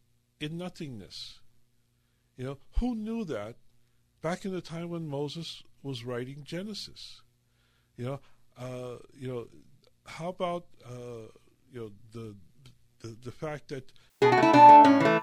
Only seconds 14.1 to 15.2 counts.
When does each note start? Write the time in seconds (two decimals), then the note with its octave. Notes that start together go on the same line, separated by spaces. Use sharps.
14.22 B2 G#4
14.32 F#4
14.37 A3
14.43 E4
14.53 B2 D4
14.69 A3
14.84 A2 C#4
15.00 E3 A3